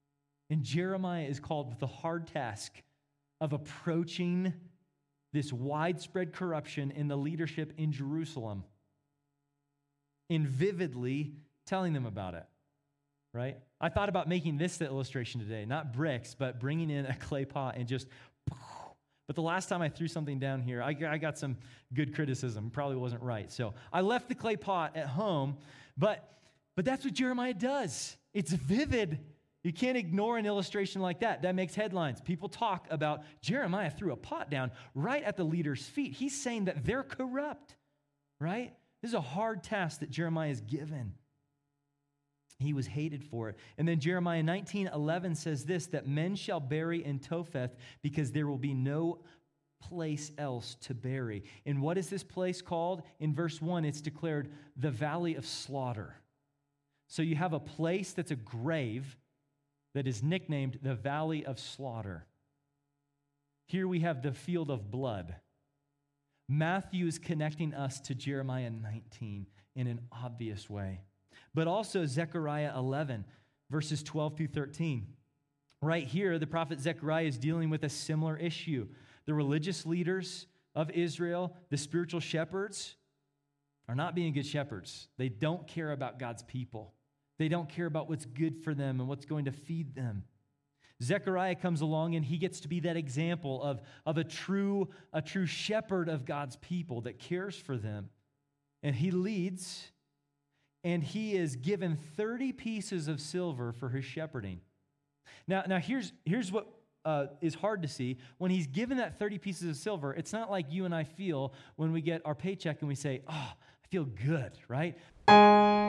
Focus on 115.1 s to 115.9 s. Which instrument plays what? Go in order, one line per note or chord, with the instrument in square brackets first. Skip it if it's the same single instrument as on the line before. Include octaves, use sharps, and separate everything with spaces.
[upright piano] G#3 G#5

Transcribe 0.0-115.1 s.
And Jeremiah is called with the hard task of approaching this widespread corruption in the leadership in Jerusalem and vividly telling them about it, right? I thought about making this the illustration today, not bricks, but bringing in a clay pot and just. But the last time I threw something down here, I, got some good criticism. Probably wasn't right. So I left the clay pot at home, but, but that's what Jeremiah does. It's vivid you can't ignore an illustration like that. That makes headlines. People talk about Jeremiah threw a pot down right at the leader's feet. He's saying that they're corrupt, right? This is a hard task that Jeremiah is given. He was hated for it. And then Jeremiah 19 11 says this that men shall bury in Topheth because there will be no place else to bury. And what is this place called? In verse 1, it's declared the valley of slaughter. So you have a place that's a grave that is nicknamed the Valley of Slaughter. Here we have the field of blood. Matthew is connecting us to Jeremiah 19 in an obvious way, but also Zechariah 11, verses 12 through 13. Right here, the prophet Zechariah is dealing with a similar issue. The religious leaders of Israel, the spiritual shepherds, are not being good shepherds. They don't care about God's people. They don't care about what's good for them and what's going to feed them. Zechariah comes along and he gets to be that example of, of a, true, a true shepherd of God's people that cares for them. And he leads, and he is given 30 pieces of silver for his shepherding. Now, now here's, here's what uh, is hard to see. When he's given that 30 pieces of silver, it's not like you and I feel when we get our paycheck and we say, oh, I feel good, right?